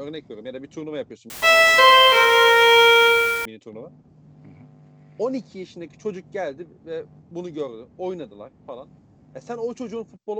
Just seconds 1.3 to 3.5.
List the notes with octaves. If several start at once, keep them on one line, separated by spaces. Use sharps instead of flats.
E5
C5
A#4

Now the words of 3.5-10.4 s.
mini turnuva. 12 yaşındaki çocuk geldi ve bunu gördü. Oynadılar falan. E sen o çocuğun futbola